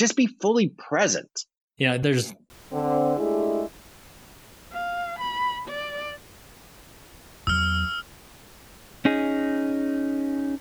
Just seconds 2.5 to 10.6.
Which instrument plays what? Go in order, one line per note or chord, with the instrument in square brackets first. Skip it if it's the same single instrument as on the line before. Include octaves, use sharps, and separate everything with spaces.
[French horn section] D3 C4
G#3 A3 D4 E4 G4 G#4
[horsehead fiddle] F5
B5
D5
[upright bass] E2 F#3 [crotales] E6 F6
[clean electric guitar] C#4 D#4 G#4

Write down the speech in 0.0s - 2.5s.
just be fully present. Yeah. There's